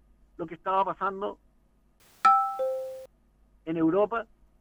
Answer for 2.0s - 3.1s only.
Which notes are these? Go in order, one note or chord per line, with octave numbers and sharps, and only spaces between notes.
G5 E6
C5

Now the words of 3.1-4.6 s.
en Europa